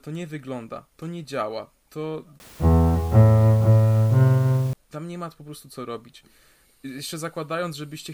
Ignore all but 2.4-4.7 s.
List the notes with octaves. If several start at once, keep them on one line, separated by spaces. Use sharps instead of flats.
E2
A2
A2
C3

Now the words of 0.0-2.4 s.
to nie wygląda, to nie działa, to